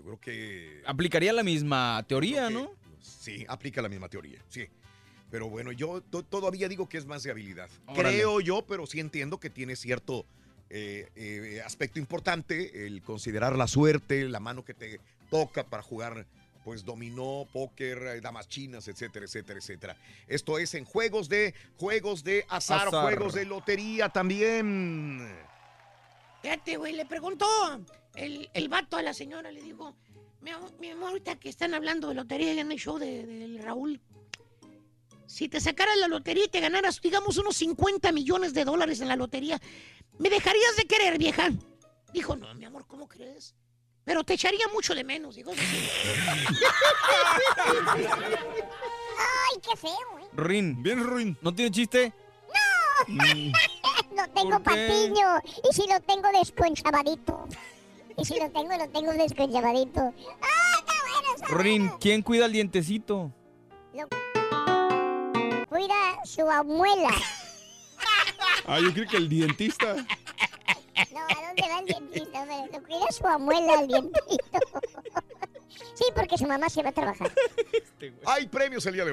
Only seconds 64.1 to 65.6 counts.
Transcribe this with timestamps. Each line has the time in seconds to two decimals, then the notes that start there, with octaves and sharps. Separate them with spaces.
64.12 B4
64.35 A4
64.51 D4
64.67 F#4
64.90 C4
65.34 A#3
65.51 B4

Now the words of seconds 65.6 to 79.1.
cuida su abuela. Ah, yo creo que el dentista. No, ¿a dónde va el dientista? hombre? Lo cuida su abuela el dientito. Sí, porque su mamá se va a trabajar. Hay premios el día de